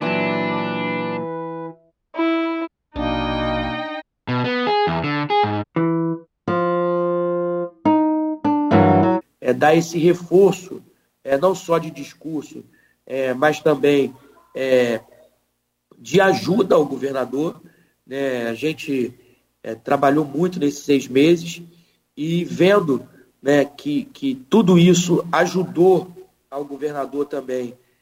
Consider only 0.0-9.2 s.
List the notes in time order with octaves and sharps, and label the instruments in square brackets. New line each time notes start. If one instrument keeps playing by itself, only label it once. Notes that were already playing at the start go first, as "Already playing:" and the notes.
[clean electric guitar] A#2 F#3 [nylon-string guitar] E3 [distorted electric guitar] D4 [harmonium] B4
[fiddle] E4
[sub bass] A#1 [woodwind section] B2 A#3 [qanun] D4 [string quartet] D#4 D#5 G5
[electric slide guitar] B2
B3
G#4
E2
D3
G#4
G#2
[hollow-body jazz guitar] E3
[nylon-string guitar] F3
D#4
D4
G2 E3 F#3 A#3 D4 F#4
F#3